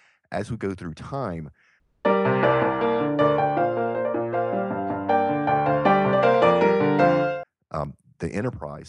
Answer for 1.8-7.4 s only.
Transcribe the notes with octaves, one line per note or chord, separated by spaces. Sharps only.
G3 A#4 D5
C3
C2 A#4 D5
C2
A#3
D3
D2 A#4 D5
D2 D5 G5
A#2 C5 F5
A#3
A#3 C5
A#4 D5
A#2
A#3 C5 F5
G3
G2
G2
A#3 D5 G5
D3
D2 D5 G5
D2 C5 F5
G3 D5 G5
C3
D5
A#3 C5 F5
F5
F2 A#4 D5
G3 A#4
D3
F2 C5 F5